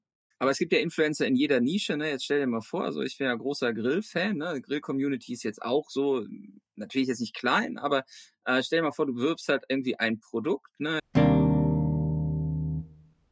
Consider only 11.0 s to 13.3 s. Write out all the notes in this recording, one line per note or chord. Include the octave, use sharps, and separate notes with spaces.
D#2 C3 G3 A#3 D4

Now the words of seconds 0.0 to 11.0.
Aber es gibt ja Influencer in jeder Nische, ne? Jetzt stell dir mal vor, also ich wäre ja großer Grill-Fan, ne? Grill-Community ist jetzt auch so, natürlich jetzt nicht klein, aber äh, stell dir mal vor, du wirbst halt irgendwie ein Produkt, ne?